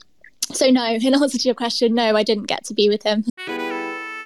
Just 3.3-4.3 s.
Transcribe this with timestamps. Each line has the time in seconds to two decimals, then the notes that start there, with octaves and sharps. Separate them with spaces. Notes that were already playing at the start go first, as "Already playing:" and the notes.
3.38 F#4
3.47 G3 B3 E4 G#4 B4
3.58 B4
3.71 A4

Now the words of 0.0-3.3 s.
So, no, in answer to your question, no, I didn't get to be with him.